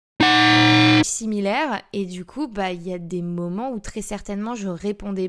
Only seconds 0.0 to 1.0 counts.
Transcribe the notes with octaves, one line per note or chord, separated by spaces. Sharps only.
D#4 F#5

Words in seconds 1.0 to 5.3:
similaires, et du coup, bah, il y a des moments où très certainement je répondais